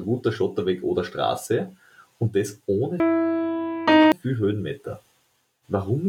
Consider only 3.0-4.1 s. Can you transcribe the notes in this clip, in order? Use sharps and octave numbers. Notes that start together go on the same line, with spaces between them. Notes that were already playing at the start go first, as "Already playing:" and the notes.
Already playing: E4
D#4